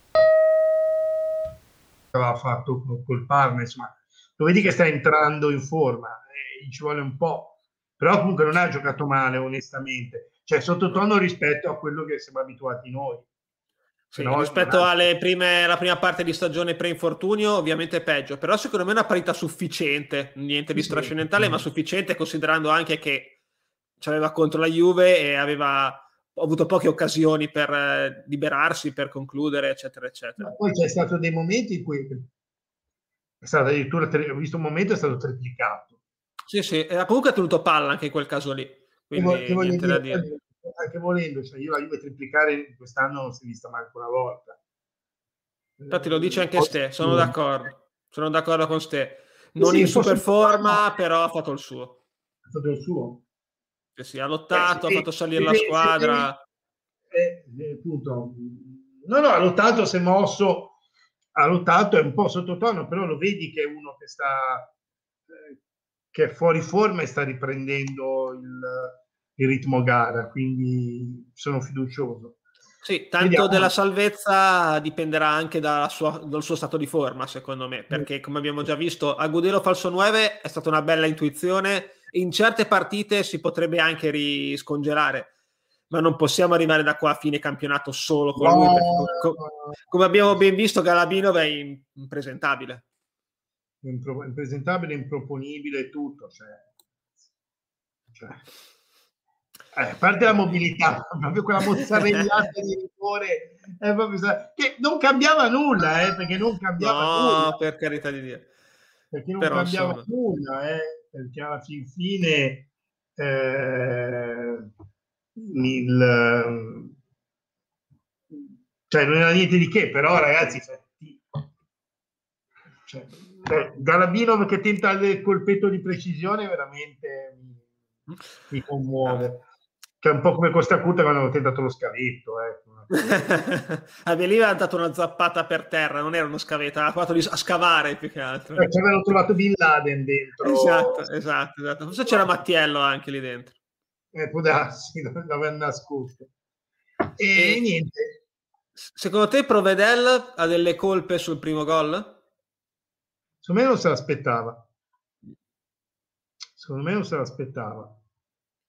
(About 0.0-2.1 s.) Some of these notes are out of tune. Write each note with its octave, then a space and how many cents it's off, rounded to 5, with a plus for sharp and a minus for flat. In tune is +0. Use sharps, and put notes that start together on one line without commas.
D#5 +30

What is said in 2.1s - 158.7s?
aveva fatto col, Parma, insomma, lo vedi che sta entrando in forma, eh, ci vuole un po', però comunque non ha giocato male onestamente, cioè sottotono rispetto a quello che siamo abituati noi. Sì, no, rispetto alle prime, alla prima parte di stagione pre-infortunio, ovviamente peggio, però secondo me è una parità sufficiente, niente di strascendentale, sì, ma sufficiente considerando anche che c'aveva contro la Juve e aveva ha avuto poche occasioni per eh, liberarsi, per concludere, eccetera, eccetera. Ma poi c'è stato dei momenti in cui è stato addirittura, ho visto un momento, è stato triplicato. Sì, sì, comunque ha tenuto palla anche in quel caso lì. Quindi che niente dire, da dire. Anche volendo, cioè io la Juve triplicare quest'anno non si è vista manco una volta. Infatti lo dice anche Ste, sono d'accordo. Sono d'accordo con Ste. Non sì, in super forma, però ha fatto il suo. Ha fatto il suo. Che sì, ha lottato, eh, ha fatto salire la squadra. Eh, eh, appunto. No, no, ha lottato, si è mosso, ha lottato, è un po' sottotono, però lo vedi che è uno che sta eh, che è fuori forma e sta riprendendo il, il ritmo gara, quindi sono fiducioso. Sì, tanto Vediamo. della salvezza dipenderà anche sua, dal suo stato di forma, secondo me, perché come abbiamo già visto, Agudelo falso 9 è stata una bella intuizione, in certe partite si potrebbe anche riscongelare, ma non possiamo arrivare da qua a fine campionato solo con no, lui, co- come abbiamo ben visto Galabino è impresentabile. Impresentabile, improponibile tutto, cioè, cioè eh, a parte la mobilità, proprio quella mozzarellata di rigore, eh, proprio, che non cambiava nulla, eh, perché non cambiava no, nulla. per carità di Dio. Perché non Però, cambiava insomma... nulla, eh, perché alla fin fine eh, il, cioè non era niente di che, però ragazzi, cioè, cioè, Galabino che tenta il colpetto di precisione veramente mi, mi commuove. Cioè, un po' come Costa Cuta quando hanno tentato lo scavetto. Ecco. A Beliva hanno dato una zappata per terra, non era uno scavetto, aveva provato a scavare più che altro. Eh, ci avevano trovato Bin Laden dentro. Esatto, esatto, esatto. Forse c'era Mattiello anche lì dentro. Eh, può darsi, l'aveva nascosto. E, e niente. Secondo te Provedel ha delle colpe sul primo gol? Secondo me non se l'aspettava. Secondo me non se l'aspettava.